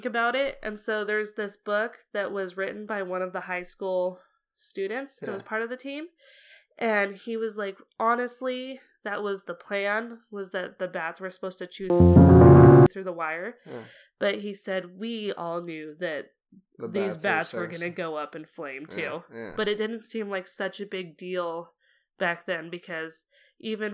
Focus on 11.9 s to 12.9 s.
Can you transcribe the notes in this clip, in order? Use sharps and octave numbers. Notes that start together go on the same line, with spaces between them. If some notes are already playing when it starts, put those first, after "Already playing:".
Already playing: F3
F2
F2 C#3
F2 B2
A#2
C#3
B2
C#3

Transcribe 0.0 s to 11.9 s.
about it, and so there's this book that was written by one of the high school students that was part of the team, and he was like, honestly, that was the plan was that the bats were supposed to chew